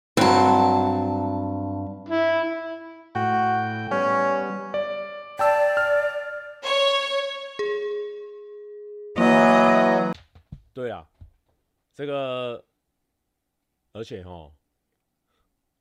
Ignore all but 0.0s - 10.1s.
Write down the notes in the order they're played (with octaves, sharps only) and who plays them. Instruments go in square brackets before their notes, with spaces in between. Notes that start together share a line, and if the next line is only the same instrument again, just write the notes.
[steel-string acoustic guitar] G2 A5 [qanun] F#3 C4
[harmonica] E4
[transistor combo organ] A2 G5 [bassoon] F#4
[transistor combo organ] G3 B3 [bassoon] C#4
[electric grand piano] D5
[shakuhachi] D5 [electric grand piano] G5 A5 E6
[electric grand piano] F6
[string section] C#5
[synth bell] G#4
[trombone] E3 [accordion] F#3 [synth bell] A#3 [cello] D#5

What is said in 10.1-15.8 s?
对啊，这个，而且哦，